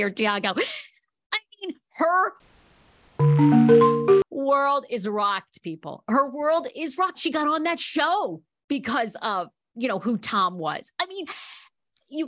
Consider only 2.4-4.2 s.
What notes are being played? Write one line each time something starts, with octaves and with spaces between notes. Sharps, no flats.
D3
D4
A#3
A#4
C6
G4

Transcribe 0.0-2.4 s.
here tiago. I mean her